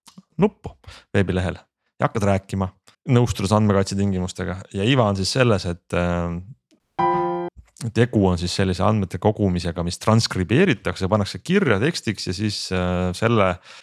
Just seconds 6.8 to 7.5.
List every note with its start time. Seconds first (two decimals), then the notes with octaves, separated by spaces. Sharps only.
6.99 F3 G5 B5
7.14 F3